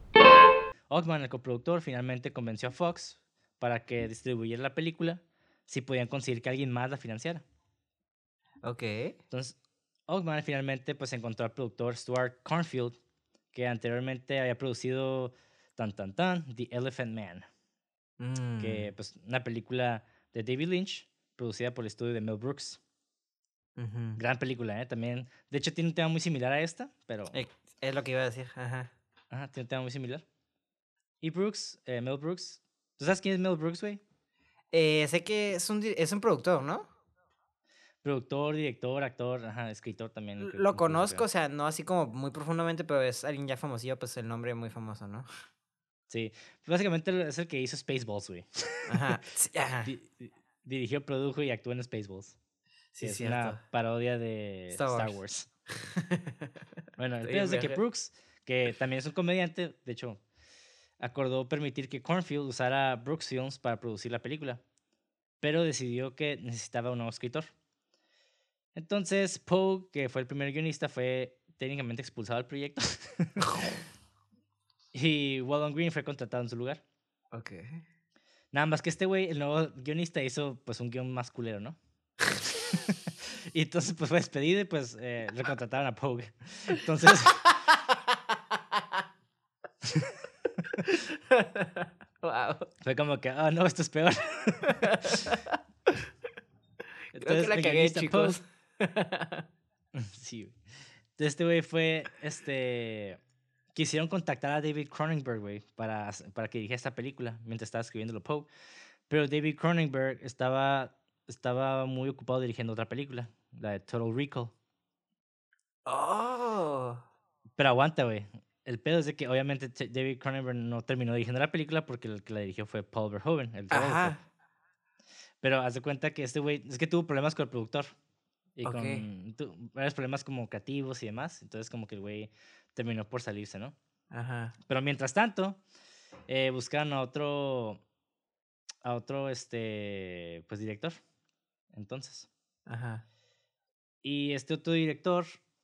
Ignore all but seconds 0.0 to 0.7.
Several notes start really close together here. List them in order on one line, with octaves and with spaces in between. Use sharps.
A4 C#5 C5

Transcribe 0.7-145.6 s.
Ockman, el coproductor, finalmente convenció a Fox para que distribuyera la película si podían conseguir que alguien más la financiara. Ok. Entonces, Ockman finalmente pues encontró al productor Stuart Cornfield, que anteriormente había producido tan tan tan The Elephant Man, Mm. que pues una película de David Lynch producida por el estudio de Mel Brooks. Ujú. Gran película, ¿eh? También, de hecho tiene un tema muy similar a esta, pero Eh, Es lo que iba a decir. Ajá. ajá, tiene un tema muy similar. Y Brooks, eh, Mel Brooks, ¿tú sabes quién es Mel Brooks, güey? Eh, sé que es un, es un productor, ¿no? Productor, director, actor, ajá, escritor también. Lo conozco, o sea, no así como muy profundamente, pero es alguien ya famosillo, pues el nombre muy famoso, ¿no? Sí, básicamente es el que hizo Spaceballs, güey. Ajá. Sí, ajá. Di- di- dirigió, produjo y actuó en Spaceballs. Sí, es cierto. una parodia de Star Star, Wars. Bueno, el es de que. Brooks, que también es un comediante, de hecho, acordó permitir que Cornfield usara Brooks Films para producir la película, pero decidió que necesitaba un nuevo escritor. Entonces, Poe, que fue el primer guionista, fue técnicamente expulsado del proyecto. y Wallon Green fue contratado en su lugar. Ok. Nada más que este güey, el nuevo guionista, hizo pues un guion más culero, ¿no? y entonces pues fue despedido y pues eh, recontrataron a Pogue. Entonces, wow. fue como que, ah, no, esto es peor. Creo que la cagué, chicos. Sí, güey. Entonces, Este güey fue, este... Quisieron contactar a David Cronenberg, güey, para, para que dirigiera esta película mientras estaba escribiendo Poe. Pero David Cronenberg estaba, estaba muy ocupado dirigiendo otra película, la de Total Recall. Oh. Pero aguanta, güey. El pedo es de que obviamente David Cronenberg no terminó dirigiendo la película porque el que la dirigió fue Paul Verhoeven, el. Ajá. Pero haz de cuenta que este güey, es que tuvo problemas con el productor. Y con varios problemas como creativos y demás. Entonces como que el güey terminó por salirse, ¿no? Ajá. Pero mientras tanto, eh, buscaron a otro, a otro, este, pues director. Entonces. Ajá. Y este otro director